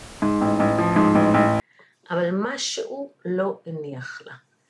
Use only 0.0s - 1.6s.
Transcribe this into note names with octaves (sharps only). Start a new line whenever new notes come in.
G#2
A1
A1
F3
G#2
A1
A1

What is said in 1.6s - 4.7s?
אבל משהו לא הניח לה.